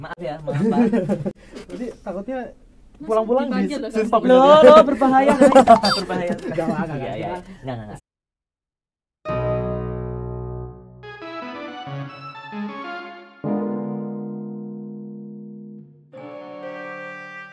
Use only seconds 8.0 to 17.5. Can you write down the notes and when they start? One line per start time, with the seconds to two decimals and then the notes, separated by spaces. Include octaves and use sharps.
9.25 B1 D#5
11.03 G#4
11.22 E4
11.42 B3
11.55 D4
11.68 F#5
11.86 C#3
12.09 E6
12.35 A5
12.52 G#3
12.68 C#4
12.84 F4
13.44 D3 G#3 B3 F4 A#4
16.13 D3 F#3 C5 G#5
16.63 G4 C5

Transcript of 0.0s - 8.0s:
Maaf ya, maaf Pak. jadi takutnya pulang-pulang di dipanggil loh, stop Loh, loh, berbahaya guys. Berbahaya. Enggak, enggak, enggak. Iya, iya. Kita Nggak, nggak, nggak.